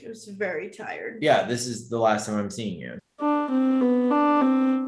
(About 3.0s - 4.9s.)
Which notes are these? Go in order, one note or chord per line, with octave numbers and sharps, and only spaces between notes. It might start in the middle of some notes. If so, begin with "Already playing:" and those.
D4
C4
B3
D4
C4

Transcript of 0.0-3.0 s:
I was very tired. Yeah, this is the last time I'm seeing you.